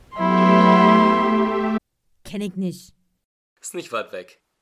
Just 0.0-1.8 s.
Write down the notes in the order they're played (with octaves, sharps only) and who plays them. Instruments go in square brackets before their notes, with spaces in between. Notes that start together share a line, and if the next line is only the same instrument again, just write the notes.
[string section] F#3 B3 [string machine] A3 G4 E5 [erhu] E4 [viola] C6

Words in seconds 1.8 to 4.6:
Kenn ich nicht. Ist nicht weit weg.